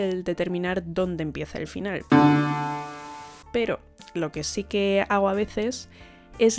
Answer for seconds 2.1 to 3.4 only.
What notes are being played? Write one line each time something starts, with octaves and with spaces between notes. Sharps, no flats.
D3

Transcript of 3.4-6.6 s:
pero lo que sí que hago a veces es